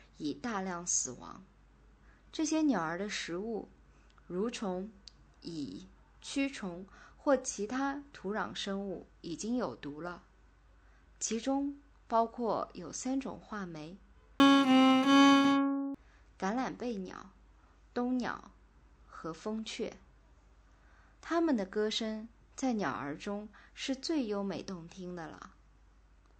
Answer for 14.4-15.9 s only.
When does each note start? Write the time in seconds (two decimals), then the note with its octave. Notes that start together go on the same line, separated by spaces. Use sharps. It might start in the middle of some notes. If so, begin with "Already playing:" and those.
Already playing: C#4
14.67 C4
15.06 C#4